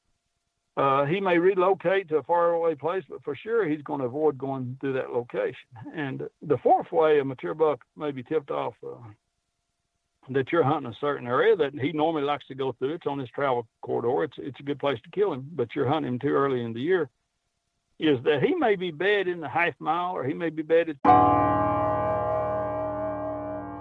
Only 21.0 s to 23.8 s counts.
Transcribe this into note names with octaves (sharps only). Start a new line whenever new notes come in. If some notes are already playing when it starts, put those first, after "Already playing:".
D#1 G2 E4 D#5 F#5 G#5 C6 D6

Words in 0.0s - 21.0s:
Uh, he may relocate to a faraway place, but for sure he's going to avoid going through that location. And the fourth way a mature buck may be tipped off uh, that you're hunting a certain area that he normally likes to go through. It's on his travel corridor. It's it's a good place to kill him, but you're hunting him too early in the year is that he may be bedded in a half mile or he may be bedded